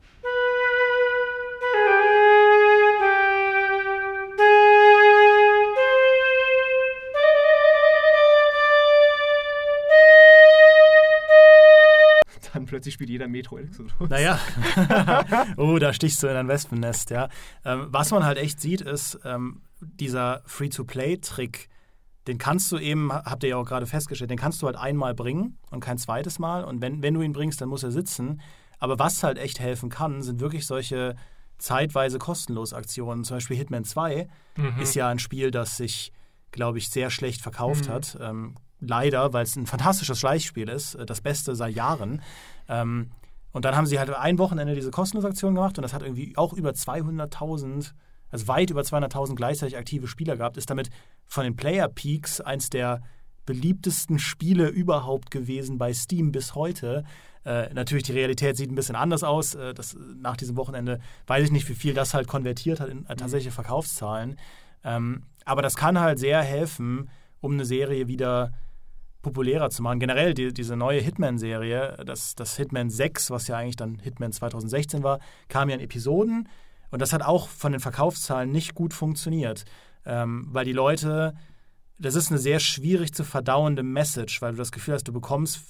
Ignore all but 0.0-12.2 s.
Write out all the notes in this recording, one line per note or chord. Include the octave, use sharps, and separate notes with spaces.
B4
B4
G#4
G4
G#4
G4
G#4
C5
D5
D#5
D5
D#5
D5
D#5
D5
D#5
D5
D#5
D5
D5
D#5
D#5